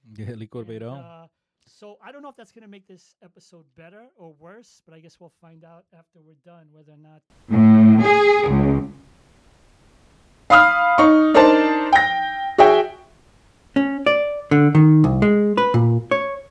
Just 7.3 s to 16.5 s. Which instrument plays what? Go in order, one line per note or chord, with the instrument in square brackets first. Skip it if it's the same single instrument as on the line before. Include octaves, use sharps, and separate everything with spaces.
[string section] A2
G#4
C#2
[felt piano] F5 B5 D#6 F6
D#4 C#6
D4 D#4 A#4 C5 D5 A5
G5 A#6
F#4 G#4 E5 G5
[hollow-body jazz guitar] C#4
D5
D3
D#3
C2
G#3
B4
A#2
C#5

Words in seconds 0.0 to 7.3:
Yeah, licor And, Beirão. uh, so I don't know if that's going to make this episode better or worse, but I guess we'll find out after we're done whether or not.